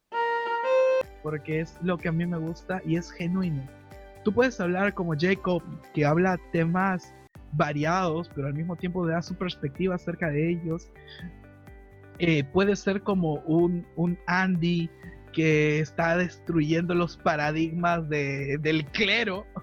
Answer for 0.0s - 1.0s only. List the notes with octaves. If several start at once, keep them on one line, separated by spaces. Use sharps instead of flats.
A#4
C5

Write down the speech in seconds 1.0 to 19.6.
porque es lo que a mí me gusta y es genuino. Tú puedes hablar como Jacob, que habla temas variados, pero al mismo tiempo da su perspectiva acerca de ellos. Eh, puede ser como un, un Andy que está destruyendo los paradigmas de, del clero,